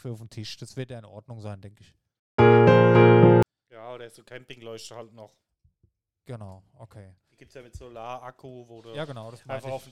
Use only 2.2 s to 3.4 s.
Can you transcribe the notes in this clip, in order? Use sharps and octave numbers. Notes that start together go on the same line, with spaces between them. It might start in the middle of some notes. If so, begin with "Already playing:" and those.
A#2 G#4 A#4
F3 A#4 C5
A#2 G#4 A#4
F3